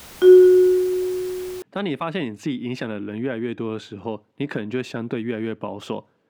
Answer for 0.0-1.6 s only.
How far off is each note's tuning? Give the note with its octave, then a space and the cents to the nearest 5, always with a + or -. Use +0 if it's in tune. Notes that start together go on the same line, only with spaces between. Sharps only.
F#4 -15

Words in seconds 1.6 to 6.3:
当你发现你自己影响的人越来越多的时候，你可能就相对越来越保守。